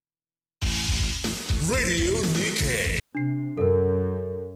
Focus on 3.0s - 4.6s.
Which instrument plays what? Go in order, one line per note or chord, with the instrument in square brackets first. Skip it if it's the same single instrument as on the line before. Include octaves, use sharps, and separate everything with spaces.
[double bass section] C3 [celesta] D4 C7
[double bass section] F#2 [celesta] A4 A#4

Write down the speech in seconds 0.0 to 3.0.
Radio